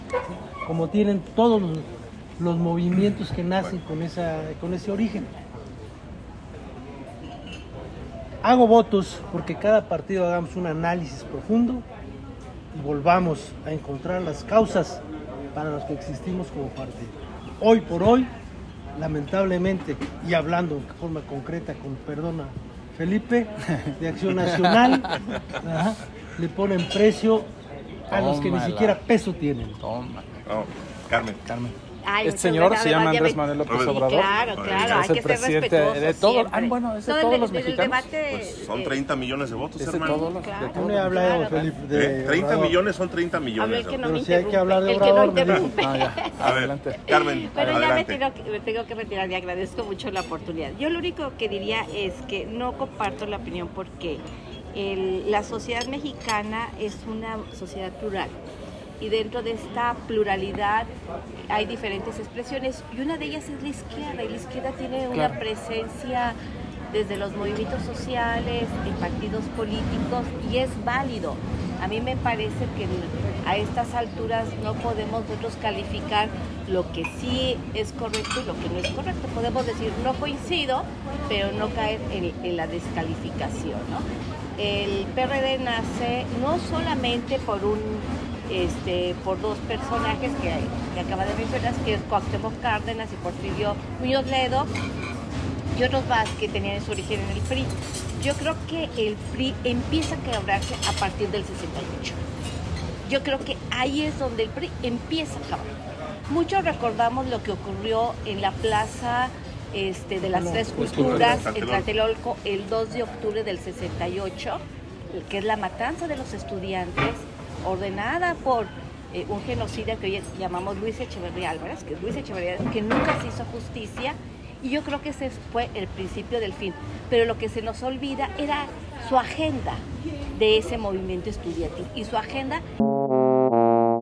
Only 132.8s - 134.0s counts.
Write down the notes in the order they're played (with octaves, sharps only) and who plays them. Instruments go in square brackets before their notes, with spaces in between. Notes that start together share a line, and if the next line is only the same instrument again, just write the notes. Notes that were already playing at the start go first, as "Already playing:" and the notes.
Already playing: [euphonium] C#3 [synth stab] A3
[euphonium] C3
A#2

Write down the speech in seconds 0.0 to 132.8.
como tienen todos los, los movimientos que nacen con, esa, con ese origen. Hago votos porque cada partido hagamos un análisis profundo y volvamos a encontrar las causas para las que existimos como partido. Hoy por hoy, lamentablemente, y hablando de forma concreta con perdona Felipe, de Acción Nacional, ajá, le ponen precio a los que ni siquiera peso tienen. Toma, No, Carmen. Carmen. Ay, este señor se llama Andrés Manuel López Sí, Obrador. Claro, Es claro, el hay que ser presidente de todo- ah, bueno, es de No, todos del- los mexicanos. debate, Pues son eh, 30 millones de votos, Es de hermano. todos los. Claro. de todos de Claro. Felipe. ¿Eh? de 30 Obrador. millones son 30 Habla millones. el que no Pero si hay que hablar de el que no Obrador, me dijo. interrumpe. No, ya, A ver, adelante. Carmen, Pero ya me adelante. tengo, que, me tengo que retirar y agradezco mucho la oportunidad. Yo lo único que diría es que no comparto la opinión porque el- la sociedad mexicana es una sociedad plural y dentro de esta pluralidad hay diferentes expresiones y una de ellas es la izquierda y la izquierda tiene una Claro. presencia desde los movimientos sociales, en partidos políticos y es válido. A mí me parece que a estas alturas no podemos nosotros calificar lo que sí es correcto y lo que no es correcto. Podemos decir no coincido, pero no caer en, en la descalificación. ¿no? El PRD nace no solamente por un este, por dos personajes que, que acaba de mencionar, que es Cuauhtémoc Cárdenas y Porfirio Muñoz Ledo, y otros más que tenían su origen en el PRI. Yo creo que el PRI empieza a quebrarse a partir del 68. Yo creo que ahí es donde el PRI empieza a acabar. Muchos recordamos lo que ocurrió en la plaza este, de las tres culturas en Tlatelolco el 2 de octubre del 68, que es la matanza de los estudiantes, ordenada por eh, un genocida que hoy llamamos Luis Echeverría Álvarez, que Luis Echeverría, que nunca se hizo justicia, y yo creo que ese fue el principio del fin. Pero lo que se nos olvida era su agenda de ese movimiento estudiantil, y su agenda